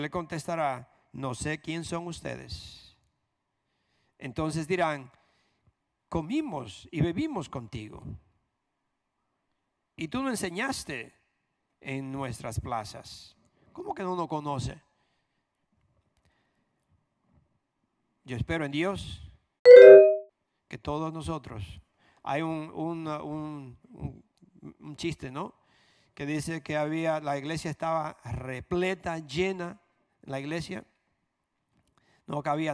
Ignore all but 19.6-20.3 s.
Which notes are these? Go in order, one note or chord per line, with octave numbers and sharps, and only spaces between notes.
B4
C5
G4
D#5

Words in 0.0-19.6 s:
él le contestará, no sé quién son ustedes. Entonces dirán, comimos y bebimos contigo. Y tú no enseñaste en nuestras plazas. ¿Cómo que no lo conoce? Yo espero en Dios